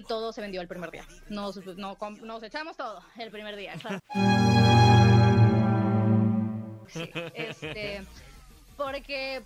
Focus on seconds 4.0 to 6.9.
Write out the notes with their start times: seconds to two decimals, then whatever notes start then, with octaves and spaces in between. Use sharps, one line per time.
4.14 F#2 A#2 G3 G#5
4.52 G3
5.36 A2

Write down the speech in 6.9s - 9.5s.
que sí. Este, porque,